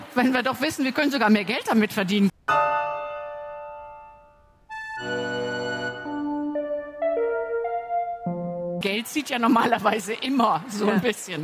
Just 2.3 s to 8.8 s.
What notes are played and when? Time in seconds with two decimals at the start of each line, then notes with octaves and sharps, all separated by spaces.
2.48 D5 F5 A5 D#6 F#6
4.70 A5
4.97 G2 B2 F#6
6.05 D4
6.55 D5
7.02 E5
7.17 A#4
7.64 F5
8.26 F3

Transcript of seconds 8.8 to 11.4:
Geld zieht ja normalerweise immer so ein bisschen.